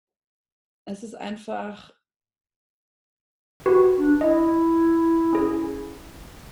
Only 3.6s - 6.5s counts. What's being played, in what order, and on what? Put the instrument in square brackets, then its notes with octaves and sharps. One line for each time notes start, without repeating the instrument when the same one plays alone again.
[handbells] F#4 G4 B4
[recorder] D4
[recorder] E4 [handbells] D#5
[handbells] C#4 G#4